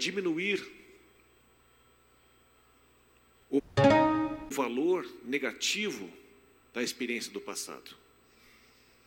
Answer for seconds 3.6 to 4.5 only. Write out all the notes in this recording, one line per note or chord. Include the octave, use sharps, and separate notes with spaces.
C#3
C#4
D#4